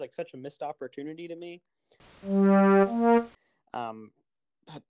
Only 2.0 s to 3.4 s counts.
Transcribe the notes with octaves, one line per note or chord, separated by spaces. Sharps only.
G3
A#3